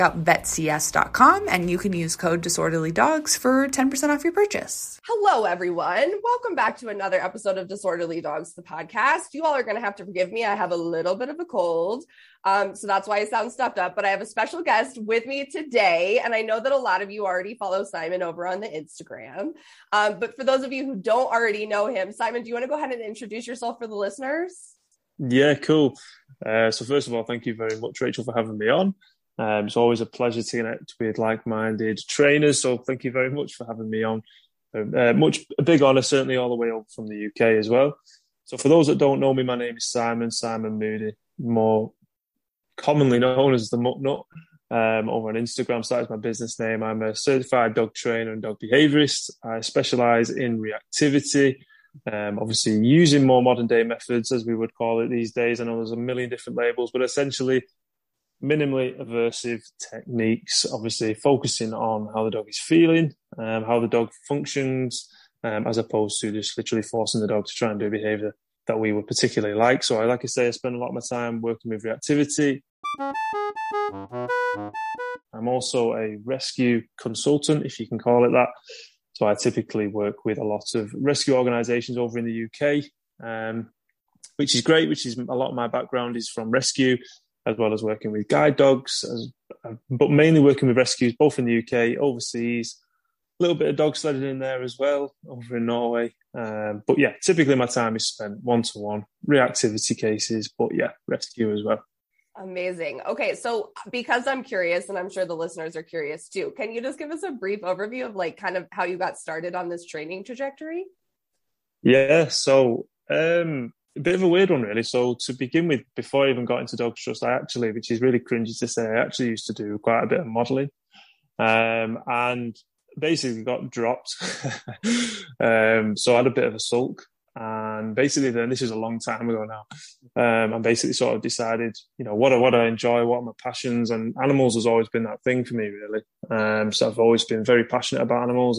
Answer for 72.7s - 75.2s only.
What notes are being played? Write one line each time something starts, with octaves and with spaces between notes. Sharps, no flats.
D6
C#4
A5
G#4
A5
G#4
G2
B2
B4
G#2
A5
B4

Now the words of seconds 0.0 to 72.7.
out vetcs.com and you can use code disorderly dogs for 10% off your purchase. Hello, everyone. Welcome back to another episode of Disorderly Dogs, the podcast. You all are going to have to forgive me. I have a little bit of a cold. Um, so that's why I sound stuffed up, but I have a special guest with me today. And I know that a lot of you already follow Simon over on the Instagram. Um, but for those of you who don't already know him, Simon, do you want to go ahead and introduce yourself for the listeners? Yeah, cool. Uh, so first of all, thank you very much, Rachel, for having me on. Um, it's always a pleasure to connect with like-minded trainers. So thank you very much for having me on. Uh, much a big honour, certainly all the way up from the UK as well. So for those that don't know me, my name is Simon Simon Moody, more commonly known as the Mutt Nut. Um, over on Instagram, so that's my business name. I'm a certified dog trainer and dog behaviorist. I specialize in reactivity, um, obviously using more modern day methods, as we would call it these days. I know there's a million different labels, but essentially minimally aversive techniques, obviously focusing on how the dog is feeling, um, how the dog functions, um, as opposed to just literally forcing the dog to try and do a behavior that we would particularly like. So I like I say, I spend a lot of my time working with reactivity.